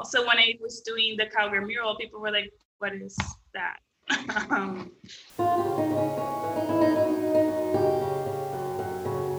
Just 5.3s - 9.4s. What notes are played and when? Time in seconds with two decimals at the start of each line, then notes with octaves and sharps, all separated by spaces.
5.38 E2 F4
5.58 G4
5.65 C#3
5.78 D#4
5.91 C#3
5.97 C#4
6.17 E3 C#4
6.43 E3
6.56 D#4
6.69 E2 E4
6.81 D#4
6.96 F#2 D#4
7.22 F#2
7.35 D#4
7.48 F#2
7.74 C#3 G4
8.01 C#3
8.26 C#3
8.53 F#2
8.79 F#2
9.05 C#3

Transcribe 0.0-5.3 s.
So when I was doing the cowgirl mural, people were like, "What is that? um,